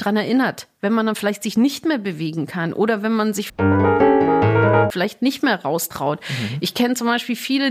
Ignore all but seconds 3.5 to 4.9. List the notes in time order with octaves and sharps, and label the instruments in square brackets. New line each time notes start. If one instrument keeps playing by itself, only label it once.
[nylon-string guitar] G2 [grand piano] A#4
[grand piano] B4
[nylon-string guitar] A3 [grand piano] G#4 A#4
[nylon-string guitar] C#4 [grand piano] G4 A4
[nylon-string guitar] E3
[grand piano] G#4 A#4
[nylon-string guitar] A2
[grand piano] A#4
[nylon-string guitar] G#3 [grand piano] B4
[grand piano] G#4 A#4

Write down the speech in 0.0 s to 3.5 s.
dran erinnert, wenn man dann vielleicht sich nicht mehr bewegen kann oder wenn man sich